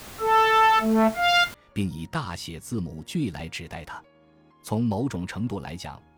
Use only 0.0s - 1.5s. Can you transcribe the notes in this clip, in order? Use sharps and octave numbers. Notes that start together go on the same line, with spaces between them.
A4
A3
F5